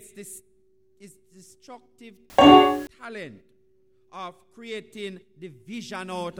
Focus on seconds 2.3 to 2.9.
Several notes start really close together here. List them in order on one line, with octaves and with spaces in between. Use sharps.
C#5 D4 G#4 F#4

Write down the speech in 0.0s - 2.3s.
its, its destructive